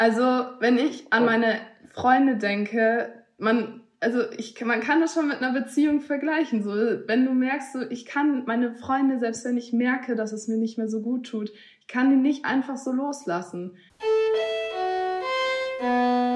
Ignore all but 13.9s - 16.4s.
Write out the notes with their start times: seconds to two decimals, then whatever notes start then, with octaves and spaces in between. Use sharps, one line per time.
14.01 A4
14.36 E5
14.73 F#4
15.22 C5
15.80 B3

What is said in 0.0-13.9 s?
Also, wenn ich an meine Freunde denke, man, also ich, man kann das schon mit einer Beziehung vergleichen. So, wenn du merkst, so, ich kann meine Freunde, selbst wenn ich merke, dass es mir nicht mehr so gut tut, ich kann die nicht einfach so loslassen.